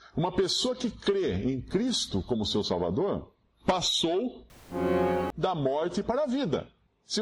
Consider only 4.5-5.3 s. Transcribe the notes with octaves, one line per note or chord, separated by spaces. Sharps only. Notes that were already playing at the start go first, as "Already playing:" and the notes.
F2 C#3 F3 F#3 C#4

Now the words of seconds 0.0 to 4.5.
Uma pessoa que crê em Cristo como seu Salvador passou